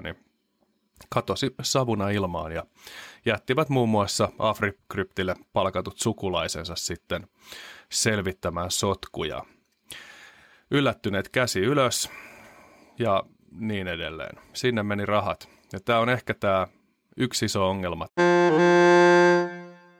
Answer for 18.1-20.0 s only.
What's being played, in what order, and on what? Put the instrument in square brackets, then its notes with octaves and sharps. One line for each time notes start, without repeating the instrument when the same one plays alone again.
[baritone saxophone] F3
D#3
F3